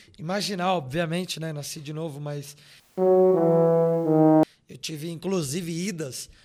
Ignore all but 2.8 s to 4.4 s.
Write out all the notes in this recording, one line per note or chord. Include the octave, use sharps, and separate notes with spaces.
F#3
E3
D#3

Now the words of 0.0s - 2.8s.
imaginar, obviamente, né, nasci de novo, mas